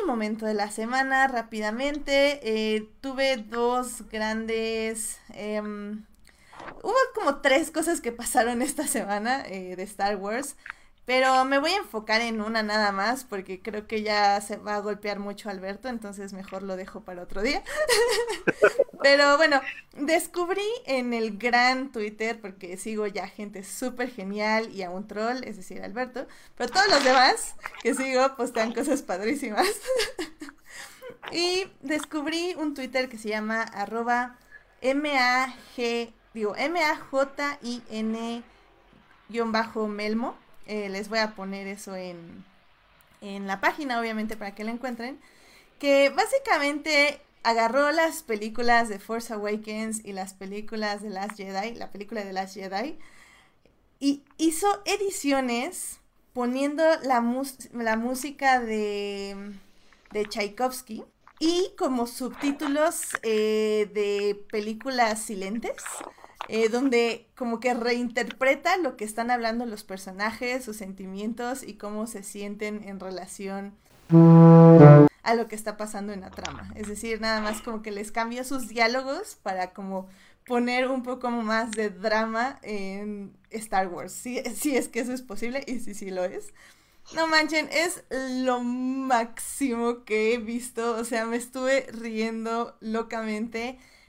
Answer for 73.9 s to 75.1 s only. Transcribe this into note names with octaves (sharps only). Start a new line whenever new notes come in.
E3
D3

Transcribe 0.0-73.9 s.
momento de la semana rápidamente, eh, tuve dos grandes... Em, hubo como tres cosas que pasaron esta semana eh, de Star Wars. Pero me voy a enfocar en una nada más porque creo que ya se va a golpear mucho Alberto, entonces mejor lo dejo para otro día. Pero bueno, descubrí en el gran Twitter, porque sigo ya gente súper genial y a un troll, es decir, Alberto, pero todos los demás que sigo postean cosas padrísimas. Y descubrí un Twitter que se llama arroba M-A-G, digo, M-A-J-I-N bajo Melmo. Eh, les voy a poner eso en, en la página, obviamente, para que lo encuentren. Que básicamente agarró las películas de Force Awakens y las películas de Last Jedi, la película de Last Jedi, y hizo ediciones poniendo la, la música de, de Tchaikovsky y como subtítulos eh, de películas silentes, eh, donde como que reinterpreta lo que están hablando los personajes, sus sentimientos y cómo se sienten en relación